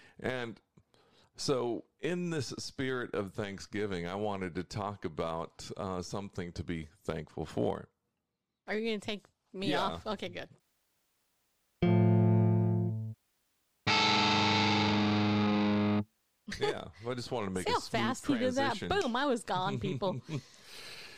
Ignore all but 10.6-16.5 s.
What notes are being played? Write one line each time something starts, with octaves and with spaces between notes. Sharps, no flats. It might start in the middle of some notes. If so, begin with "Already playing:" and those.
A2 F3
G#2 A4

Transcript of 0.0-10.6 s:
And so, in this spirit of Thanksgiving, I wanted to talk about uh, something to be thankful for. Are you going to take me yeah. off. Okay, good.